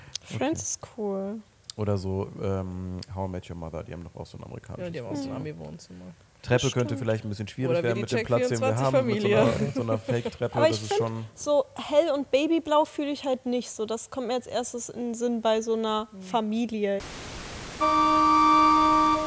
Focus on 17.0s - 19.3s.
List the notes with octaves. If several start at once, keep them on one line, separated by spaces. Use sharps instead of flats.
D#4 D6